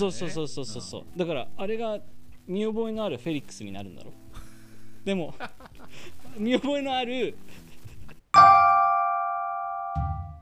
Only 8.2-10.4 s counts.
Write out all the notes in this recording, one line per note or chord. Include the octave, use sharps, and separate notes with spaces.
F5 G5 D6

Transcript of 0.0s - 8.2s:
そうそうそうそうそうそう。だからあれが見覚えのあるフェリックスになるんだろでも見覚えのある